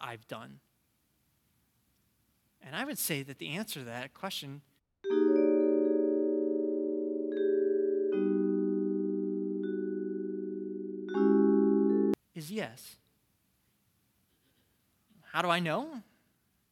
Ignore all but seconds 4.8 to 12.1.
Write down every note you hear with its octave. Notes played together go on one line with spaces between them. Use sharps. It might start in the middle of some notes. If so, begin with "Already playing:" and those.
G4
A#3 D#4 F#4 G#4
C#5
D5
A4
G#4
G#4
G4
G3 B3 D#4 F#4
F#4
F#4
G#3 C#4 E4 G4
A4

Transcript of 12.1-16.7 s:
is yes. How do I know?